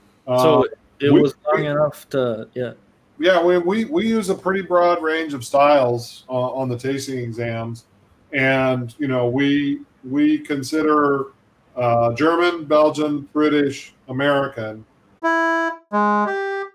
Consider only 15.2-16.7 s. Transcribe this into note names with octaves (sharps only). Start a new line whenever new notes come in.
E4
G#3
G4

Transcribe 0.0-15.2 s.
Uh, So it we- was long enough to yeah. Yeah, we, we, we use a pretty broad range of styles uh, on the tasting exams, and you know we we consider uh, German, Belgian, British, American,